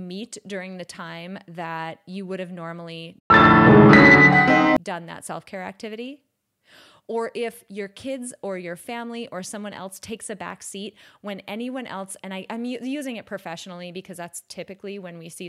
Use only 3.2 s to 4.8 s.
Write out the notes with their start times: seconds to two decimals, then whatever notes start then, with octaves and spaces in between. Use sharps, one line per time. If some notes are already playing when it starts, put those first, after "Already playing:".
3.30 F2 A2 D3 E6 A6
3.67 D#2 G#3
3.89 D3 F#3 C#4 D#6 B6
4.31 F#5 G5
4.48 C4 D#4 D#5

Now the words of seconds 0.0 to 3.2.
meet during the time that you would have normally